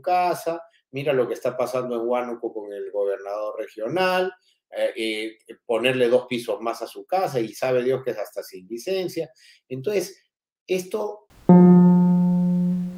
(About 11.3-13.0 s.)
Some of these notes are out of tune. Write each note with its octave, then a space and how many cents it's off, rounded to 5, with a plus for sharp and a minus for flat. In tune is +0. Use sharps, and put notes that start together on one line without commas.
F3 +35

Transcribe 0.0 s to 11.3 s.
casa. Mira lo que está pasando en Huánuco con el gobernador regional, eh, eh, ponerle dos pisos más a su casa y sabe Dios que es hasta sin licencia. Entonces, esto